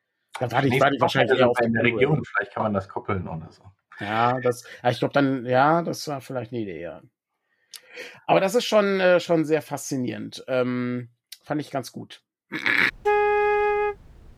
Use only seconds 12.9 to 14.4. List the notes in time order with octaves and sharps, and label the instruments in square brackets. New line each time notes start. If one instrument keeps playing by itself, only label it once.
[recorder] G#4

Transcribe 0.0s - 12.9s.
da warte ich, warte ich wahrscheinlich eher auf in der Region. Vielleicht kann man das koppeln oder so. Ja, das, ich glaube dann, ja, das war vielleicht eine Idee, ja. Aber das ist schon, äh, schon sehr faszinierend. Ähm, fand ich ganz gut.